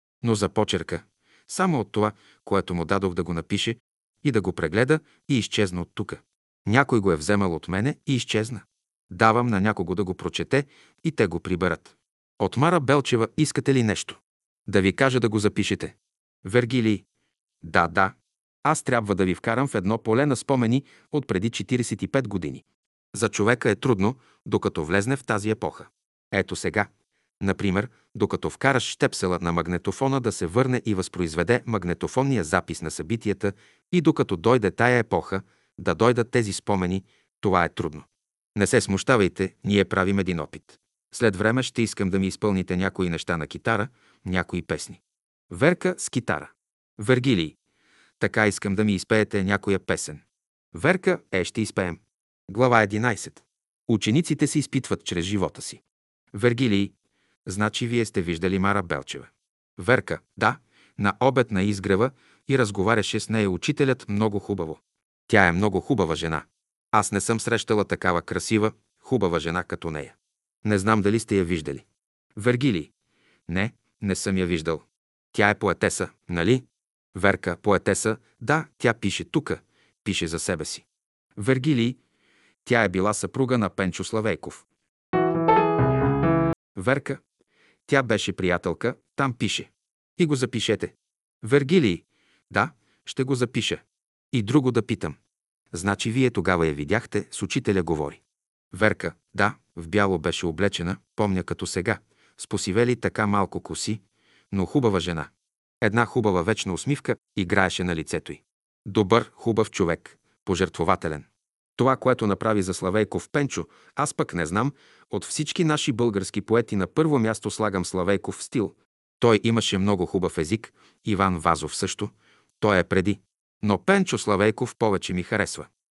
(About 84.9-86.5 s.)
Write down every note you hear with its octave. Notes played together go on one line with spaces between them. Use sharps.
E3 F#4
E3
A4
E3 G#4
C2
C#2
E3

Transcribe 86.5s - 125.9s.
Верка, тя беше приятелка, там пише. И го запишете. Вергилий, да, ще го запиша. И друго да питам. Значи вие тогава я видяхте, с учителя говори. Верка, да, в бяло беше облечена, помня като сега, с посивели така малко коси, но хубава жена. Една хубава вечна усмивка играеше на лицето й. Добър, хубав човек, пожертвователен. Това, което направи за Славейков Пенчо, аз пък не знам. От всички наши български поети на първо място слагам Славейков стил. Той имаше много хубав език, Иван Вазов също. Той е преди. Но Пенчо Славейков повече ми харесва.